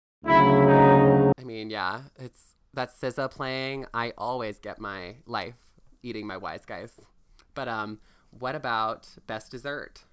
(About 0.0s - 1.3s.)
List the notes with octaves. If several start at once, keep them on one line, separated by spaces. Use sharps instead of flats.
D2 C#3 F#3 E4
D#4